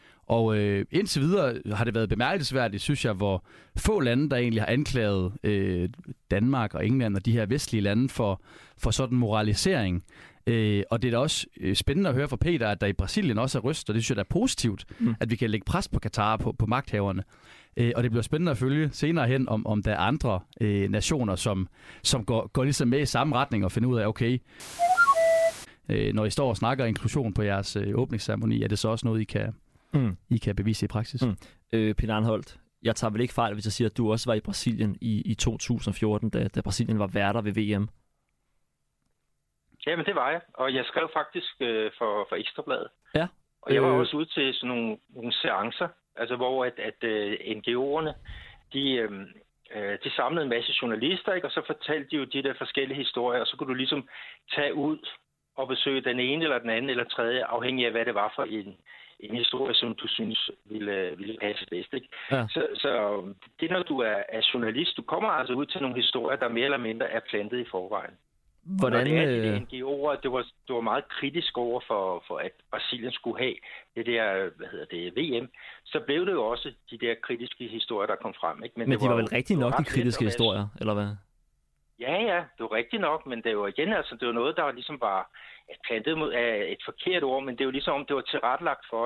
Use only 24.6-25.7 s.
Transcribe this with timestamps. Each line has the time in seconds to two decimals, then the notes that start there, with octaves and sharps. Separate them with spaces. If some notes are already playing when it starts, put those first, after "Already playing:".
24.80 F5
24.88 F#5
24.97 F6
25.06 C#6
25.15 E5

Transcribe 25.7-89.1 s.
øh, når I står og snakker inklusion på jeres øh, åbningsceremoni, er det så også noget, I kan, mm. I kan bevise i praksis. Mm. Øh, Peter Arnholdt, jeg tager vel ikke fejl, hvis jeg siger, at du også var i Brasilien i, i 2014, da, da Brasilien var værter ved VM. Jamen, det var jeg. Og jeg skrev faktisk øh, for, for Ekstrabladet. Ja. Og jeg var øh... også ude til sådan nogle, nogle seancer, altså hvor at, at uh, NGO'erne, de, øh, øh, de samlede en masse journalister, ikke? og så fortalte de jo de der forskellige historier, og så kunne du ligesom tage ud og besøge den ene eller den anden eller tredje, afhængig af hvad det var for en, en historie, som du synes ville, ville passe bedst. Ikke? Ja. Så, så det når du er, er journalist, du kommer altså ud til nogle historier, der mere eller mindre er plantet i forvejen. Hvordan, og det er de NGO'er, det var, det var meget kritisk over for, for, at Brasilien skulle have det der, hvad hedder det, VM. Så blev det jo også de der kritiske historier, der kom frem. Ikke? Men, men det de var, var vel rigtig nok, de kritiske historier, eller hvad? Ja, ja, det var rigtigt nok, men det var igen, altså, det var noget, der ligesom var plantet mod af et forkert ord, men det var ligesom, om det var tilrettelagt for